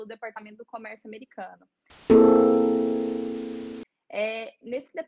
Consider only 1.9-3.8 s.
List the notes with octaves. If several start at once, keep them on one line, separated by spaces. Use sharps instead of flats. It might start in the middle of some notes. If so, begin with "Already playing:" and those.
A#3 C4 E4 G#4 A4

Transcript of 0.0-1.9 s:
Departamento do Comércio americano.